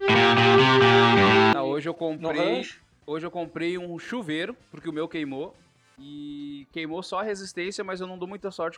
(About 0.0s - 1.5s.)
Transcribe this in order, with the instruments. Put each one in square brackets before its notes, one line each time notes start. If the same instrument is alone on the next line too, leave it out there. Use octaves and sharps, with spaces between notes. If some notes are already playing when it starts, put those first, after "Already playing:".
Already playing: [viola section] G4
[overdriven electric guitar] A2
A#2
A#2
C3
A#2
G2
A2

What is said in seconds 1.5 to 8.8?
ah, hoje eu comprei. Hoje eu comprei um chuveiro, porque o meu queimou. E queimou só a resistência, mas eu não dou muita sorte